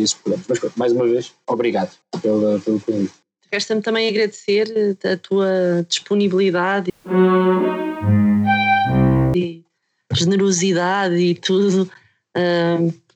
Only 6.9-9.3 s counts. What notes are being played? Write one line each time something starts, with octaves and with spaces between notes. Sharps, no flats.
F#3
D#4
G#2
G5
C2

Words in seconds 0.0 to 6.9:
esses problemas. Mas mais uma vez, obrigado pela, pelo convite. Resta-me também agradecer a tua disponibilidade